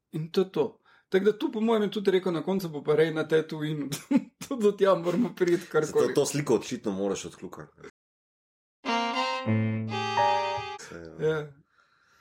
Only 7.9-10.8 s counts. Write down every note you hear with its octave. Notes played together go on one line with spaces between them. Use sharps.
A#3 C4
C4 A#5
A2
G4 G#4
D5 G#5 A#5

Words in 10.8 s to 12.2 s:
Se, ja. Ja.